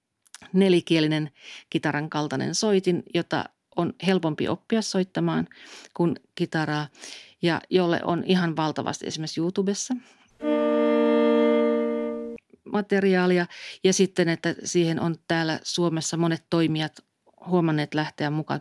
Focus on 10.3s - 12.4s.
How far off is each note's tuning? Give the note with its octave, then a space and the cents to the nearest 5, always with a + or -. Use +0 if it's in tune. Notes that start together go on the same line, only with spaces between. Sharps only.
A#3 +0 D4 +25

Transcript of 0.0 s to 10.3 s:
nelikielinen kitaran kaltainen soitin, jota on helpompi oppia soittamaan kuin kitaraa ja jolle on ihan valtavasti esimerkiksi YouTubessa